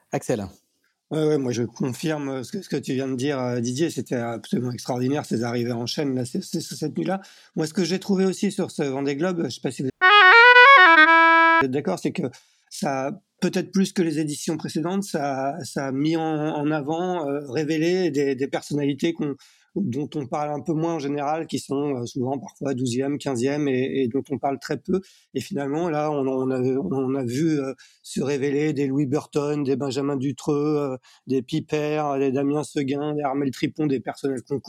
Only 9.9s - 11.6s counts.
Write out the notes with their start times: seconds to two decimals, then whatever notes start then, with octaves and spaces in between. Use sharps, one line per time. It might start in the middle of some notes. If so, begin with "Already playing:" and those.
10.02 F#4
10.10 G#4
10.22 F#4
10.33 A#4
10.44 B4
10.54 B4
10.66 C#5
10.78 F#4
10.87 E4
10.97 D#4
11.06 E4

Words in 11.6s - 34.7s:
êtes d'accord, c'est que ça peut-être plus que les éditions précédentes, ça, ça a mis en, en avant, euh, révélé des, des personnalités qu'on dont on parle un peu moins en général, qui sont euh, souvent parfois 12e, 15e et, et dont on parle très peu. Et finalement, là, on, on, a, on a vu euh, se révéler des Louis Burton, des Benjamin Dutreux, euh, des Piper, des Damien Seguin, des Armel Tripon, des personnages qu'on